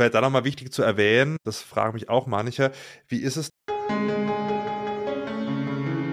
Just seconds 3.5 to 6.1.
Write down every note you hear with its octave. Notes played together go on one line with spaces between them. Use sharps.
G#4
G#3
G#3
G#4
G#4
G#4
G#4
C#4
A3
C#3
C#3
E3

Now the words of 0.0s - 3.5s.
vielleicht da nochmal wichtig zu erwähnen, das fragen mich auch manche, wie ist es